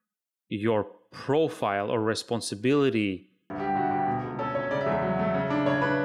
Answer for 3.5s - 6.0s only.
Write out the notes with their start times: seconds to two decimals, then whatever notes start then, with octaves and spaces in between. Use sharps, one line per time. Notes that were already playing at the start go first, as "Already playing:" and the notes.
Already playing: D2 G2
3.60 G3 G4
3.75 D2 F#4
3.91 D2 G4
4.07 B2
4.24 C#2
4.39 C#4 A4
4.54 C#4 C#5
4.71 C#3 D5
4.81 E5
4.86 E2
4.92 E5
5.02 F#3
5.19 A3
5.34 C#3
5.50 D4
5.66 C#3 C#5
5.81 D4 B4